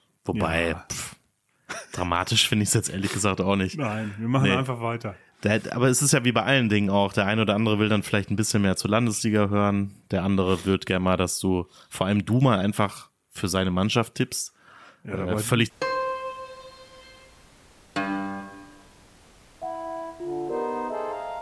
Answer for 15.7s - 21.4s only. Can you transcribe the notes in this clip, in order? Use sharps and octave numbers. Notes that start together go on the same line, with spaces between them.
C5
G2
E4 E5 F#5
D3 F4
B3 D#4 G4 A#4 C5 D5
G#4 A4 C5 D#5 E5
F5 A#5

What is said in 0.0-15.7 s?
wobei, Ja. Pff, dramatisch finde ich es jetzt ehrlich gesagt auch nicht. Nein, wir machen Nee. einfach weiter. Der, aber es ist ja wie bei allen Dingen auch. Der eine oder andere will dann vielleicht ein bisschen mehr zur Landesliga hören. Der andere wird gerne mal, dass du, vor allem du mal einfach für seine Mannschaft tippst. Ja, Äh, dabei, völlig